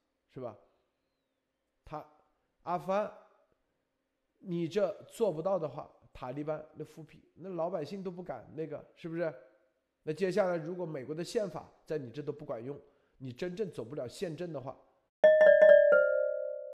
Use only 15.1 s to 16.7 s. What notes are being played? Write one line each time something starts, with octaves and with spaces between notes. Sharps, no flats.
D#5
D#5
D5
D#5
D5
C5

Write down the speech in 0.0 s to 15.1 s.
是吧？他阿富汗，你这做不到的话，塔利班那复辟，那老百姓都不敢那个，是不是？那接下来如果美国的宪法在你这都不管用，你真正走不了宪政的话。